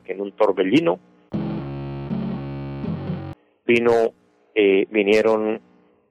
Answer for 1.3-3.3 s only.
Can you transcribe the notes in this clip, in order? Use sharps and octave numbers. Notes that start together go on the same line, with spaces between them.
C#2 C#3 E3 G#3
C#2 C#3 F#3 A3
A3
F#2 C#3 E3 G#3
D#3 F#3